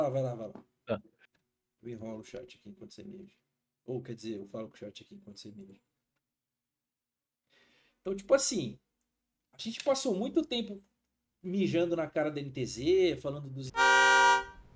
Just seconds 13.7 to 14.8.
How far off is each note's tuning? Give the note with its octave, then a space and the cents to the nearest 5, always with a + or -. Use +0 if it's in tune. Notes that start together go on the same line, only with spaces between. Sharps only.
C4 +35 G4 -10 A#4 +40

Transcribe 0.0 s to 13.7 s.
lá, vai lá, vai lá. Tá. Eu enrolo o chat aqui enquanto você mija. Ou quer dizer, eu falo com o chat aqui enquanto você mija. Então, tipo assim, a gente passou muito tempo mijando na cara da NTZ, falando dos